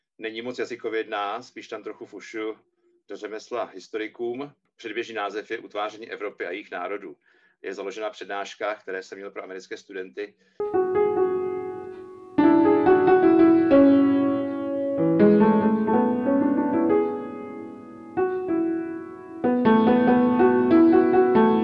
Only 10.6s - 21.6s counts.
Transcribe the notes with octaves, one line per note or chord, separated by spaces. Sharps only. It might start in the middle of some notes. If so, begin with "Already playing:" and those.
Already playing: G#4
F#4
G#4
F#4
D4
E4
G#4
F#4
F#4
E4
E4
C#4
E3
G#3
A3
A3
A3
B3
C#4
D4
D4
E4
G#4
F#4
E4
B3
A3
B3
B3
F#4
E4
F#4
F#4
A3